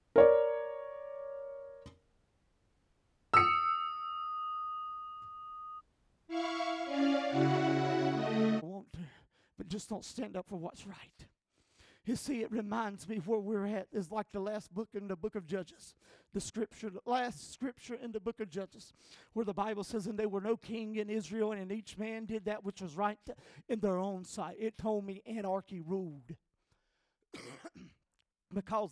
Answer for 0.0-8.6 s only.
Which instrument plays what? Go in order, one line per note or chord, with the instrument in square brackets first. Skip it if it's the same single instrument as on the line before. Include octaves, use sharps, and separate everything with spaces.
[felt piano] A#4 C#5 D5
[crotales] D#6 [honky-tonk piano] E6 C#7
[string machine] E4 F5 C#6
C#4 D5 F5
C#3 E4 F#4 F#5
A3 D#5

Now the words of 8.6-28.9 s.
want to, but just don't stand up for what's right. You see, it reminds me where we're at is like the last book in the book of Judges, the scripture, the last scripture in the book of Judges, where the Bible says, And there were no king in Israel, and each man did that which was right in their own sight. It told me anarchy ruled because